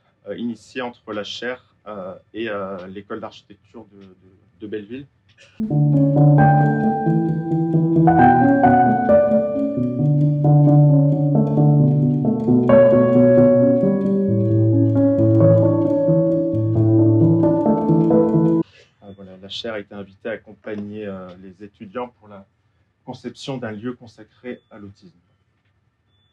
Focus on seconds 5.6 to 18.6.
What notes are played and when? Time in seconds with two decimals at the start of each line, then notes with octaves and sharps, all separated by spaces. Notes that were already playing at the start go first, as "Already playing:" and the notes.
Already playing: A3
5.70 D3
5.93 C#4
6.16 D3
6.38 A3 G5
6.61 A3
6.83 A3
7.06 E3
7.28 E3
7.51 E3
7.74 E3
7.96 E3
8.07 F#5
8.18 B2 G5
8.41 C#4
8.63 B2 F#5
8.86 A3
9.09 A3 D5
9.31 A3
9.54 C#4
9.76 B2
9.99 D3
10.21 D3
10.44 D3
10.67 D3
10.89 C#4
11.12 D3
11.35 A3
11.57 D3
11.79 B2
12.02 B2
12.25 A3
12.48 B2
12.69 A3 C#5
12.92 B2
13.15 B2
13.37 B2
13.60 C#4
13.83 G3
14.05 G3
14.28 A2
14.50 A2
14.72 C#4
14.95 C#4
15.18 A2
15.40 E3 C#5
15.62 D4
15.85 D4
16.08 E3
16.30 D4
16.53 A2
16.75 A2
16.98 D4
17.21 E3
17.43 D4
17.66 A3
17.89 E3
18.10 A3 B4
18.34 E3